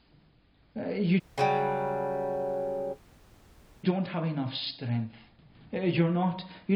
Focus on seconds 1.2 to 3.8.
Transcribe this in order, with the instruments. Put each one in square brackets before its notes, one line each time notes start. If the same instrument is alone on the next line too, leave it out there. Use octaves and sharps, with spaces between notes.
[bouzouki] C#3 F#3 G3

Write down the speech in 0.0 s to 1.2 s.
Uh, you